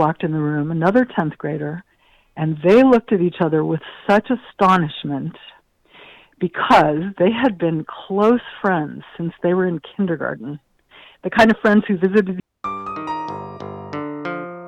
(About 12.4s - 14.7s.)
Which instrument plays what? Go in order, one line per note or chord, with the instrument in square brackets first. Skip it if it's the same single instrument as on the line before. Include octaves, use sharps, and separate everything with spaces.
[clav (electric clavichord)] G2 [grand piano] D6
[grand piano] D#6
[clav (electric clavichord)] D#3
[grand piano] A#5
[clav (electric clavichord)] G1
G1
D3
F3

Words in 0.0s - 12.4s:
walked in the room, another 10th grader, and they looked at each other with such astonishment because they had been close friends since they were in kindergarten. The kind of friends who visited